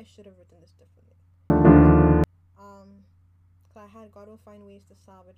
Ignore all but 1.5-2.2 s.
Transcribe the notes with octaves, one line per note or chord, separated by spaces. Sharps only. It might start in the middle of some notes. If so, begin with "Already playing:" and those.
Already playing: D#2 D3 F3 A3 D4
D#2 D3 F3 A3 D4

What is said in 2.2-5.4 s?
Um, cause I had God will find ways to salvage